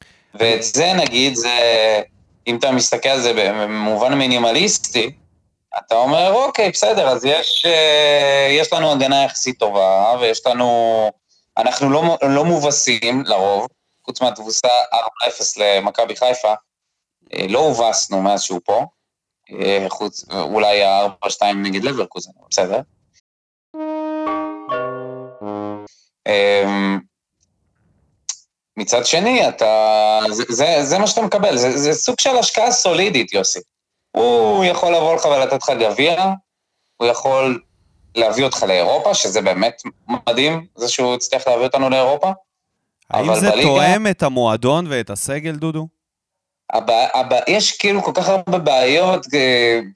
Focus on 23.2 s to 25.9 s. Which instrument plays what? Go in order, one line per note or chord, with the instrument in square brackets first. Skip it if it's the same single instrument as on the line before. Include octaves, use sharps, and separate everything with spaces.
[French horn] D#4
[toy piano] G#4 G5
[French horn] C3 [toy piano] B4 D#5 C#6
[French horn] G#2